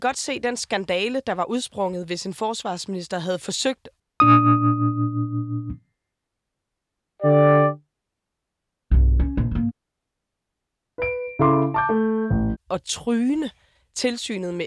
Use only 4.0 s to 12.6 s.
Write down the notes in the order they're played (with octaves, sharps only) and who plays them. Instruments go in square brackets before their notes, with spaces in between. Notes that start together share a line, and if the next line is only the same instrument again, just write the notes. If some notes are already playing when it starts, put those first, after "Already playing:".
[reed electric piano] A#2 D4 D#6
[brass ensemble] D3 G4 D5
[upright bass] B1 G2
C#4
A#1
G#2 A#3
[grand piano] B4 D7
C#3 E4 A4 C6 D6
A5 D6 G6
A3
A1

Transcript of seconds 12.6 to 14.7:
at tryne tilsynet med